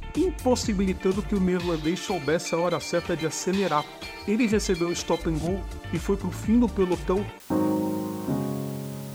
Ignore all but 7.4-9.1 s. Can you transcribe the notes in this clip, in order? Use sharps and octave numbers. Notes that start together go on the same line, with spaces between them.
G#2 D#3 F#3 C4 D#4
C#3 G#3 C#4 F#4